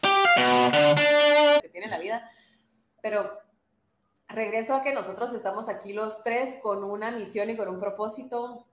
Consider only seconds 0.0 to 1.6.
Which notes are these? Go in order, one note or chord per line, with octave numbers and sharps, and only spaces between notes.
G4
F5
B2
D3
D4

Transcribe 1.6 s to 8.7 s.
que tiene la vida. Pero regreso a que nosotros estamos aquí los tres con una misión y con un propósito